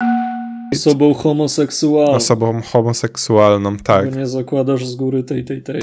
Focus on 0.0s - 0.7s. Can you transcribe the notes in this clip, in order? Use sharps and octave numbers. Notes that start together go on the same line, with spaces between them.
A#3